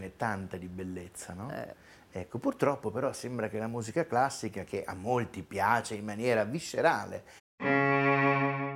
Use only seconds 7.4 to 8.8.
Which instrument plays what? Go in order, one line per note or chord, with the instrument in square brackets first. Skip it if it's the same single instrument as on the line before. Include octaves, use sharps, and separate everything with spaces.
[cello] C#3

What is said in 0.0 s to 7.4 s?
n'è tanta di bellezza, no? Eh. Ecco, purtroppo però sembra che la musica classica, che a molti piace in maniera viscerale,